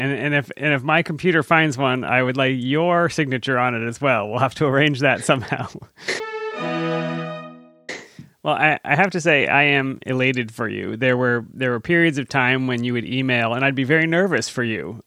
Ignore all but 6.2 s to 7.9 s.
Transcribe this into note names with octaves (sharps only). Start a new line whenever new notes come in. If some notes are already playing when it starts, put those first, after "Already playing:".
Already playing: A4
E3 B3 D#5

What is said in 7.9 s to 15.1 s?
well, I, I have to say I am elated for you. There were there were periods of time when you would email and I'd be very nervous for you.